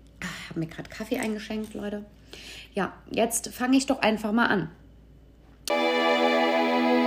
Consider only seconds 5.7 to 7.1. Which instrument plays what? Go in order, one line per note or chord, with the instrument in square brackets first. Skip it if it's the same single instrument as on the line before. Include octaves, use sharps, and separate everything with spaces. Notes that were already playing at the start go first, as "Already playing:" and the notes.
Already playing: [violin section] B3 E4 G#4 D5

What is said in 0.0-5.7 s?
ah, habe mir gerade Kaffee eingeschenkt, Leute. Ja, jetzt fange ich doch einfach mal an.